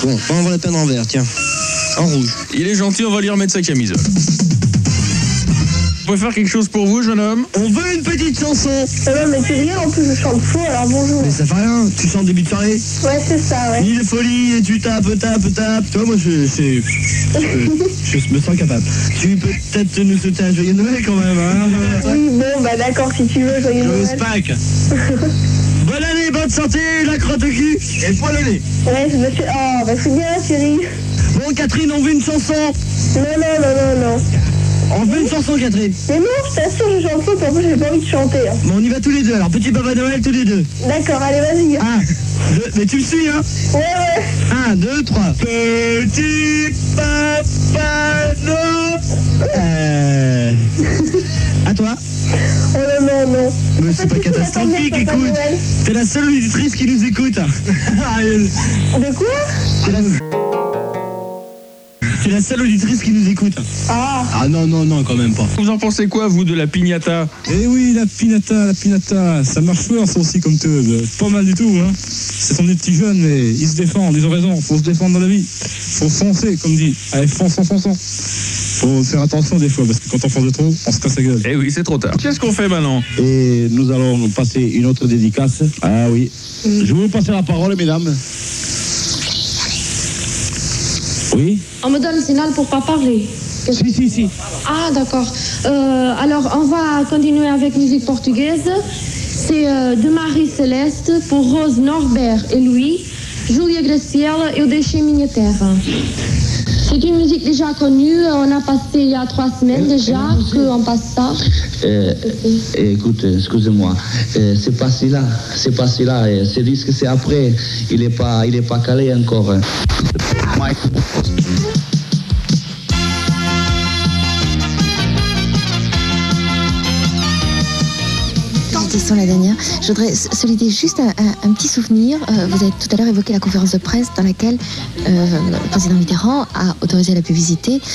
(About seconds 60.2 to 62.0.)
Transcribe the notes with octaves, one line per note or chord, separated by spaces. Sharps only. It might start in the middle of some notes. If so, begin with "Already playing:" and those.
Already playing: D#3
F#3 G#3
F3 A#3
A#2
F#3